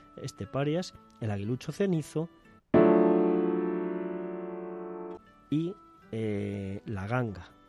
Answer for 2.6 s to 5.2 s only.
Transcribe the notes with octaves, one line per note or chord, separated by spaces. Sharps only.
F3 F#3 A3 D4 E4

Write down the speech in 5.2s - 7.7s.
y eh, la ganga,